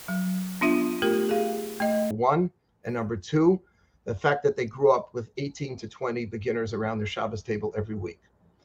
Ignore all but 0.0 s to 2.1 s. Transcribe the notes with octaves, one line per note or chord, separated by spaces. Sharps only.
F#3
B3 D4 F4 E5
A3 F4 G4 A#4
G#4 F5
A3 D#5